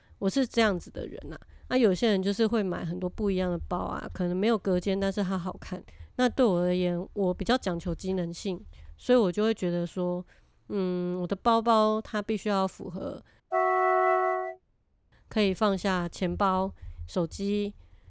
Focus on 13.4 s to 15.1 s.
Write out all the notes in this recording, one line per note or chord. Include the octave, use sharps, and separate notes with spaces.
F#4 E5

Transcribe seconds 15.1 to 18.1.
可以放下钱包、手机、